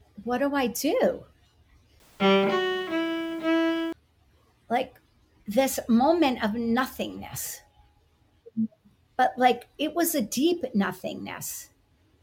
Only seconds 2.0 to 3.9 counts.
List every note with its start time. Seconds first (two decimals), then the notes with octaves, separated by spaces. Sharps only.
2.20 G3
2.49 F#4
2.90 E4
3.41 E4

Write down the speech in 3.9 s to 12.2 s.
Like, this moment of nothingness. But like, it was a deep nothingness.